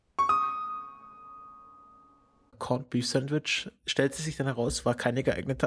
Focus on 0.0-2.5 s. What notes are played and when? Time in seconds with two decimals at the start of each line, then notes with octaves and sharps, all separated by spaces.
0.19 C#6
0.29 D#6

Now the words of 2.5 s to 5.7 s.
Corned Beef Sandwich. Stellte sich dann heraus, war keine geeignete